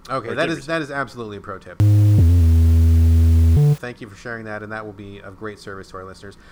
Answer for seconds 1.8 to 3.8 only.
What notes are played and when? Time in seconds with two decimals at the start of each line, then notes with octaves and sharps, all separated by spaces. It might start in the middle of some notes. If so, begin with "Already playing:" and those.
Already playing: G#2
2.18 E2
2.29 F2
2.41 E2
3.57 D3